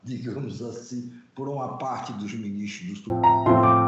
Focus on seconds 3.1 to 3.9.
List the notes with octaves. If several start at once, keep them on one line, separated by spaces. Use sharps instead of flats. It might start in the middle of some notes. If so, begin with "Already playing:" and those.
Already playing: A2 F3 C4
A#5
A2 F3 C4 C6
D6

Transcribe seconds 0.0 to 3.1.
digamos assim, por uma parte dos ministros do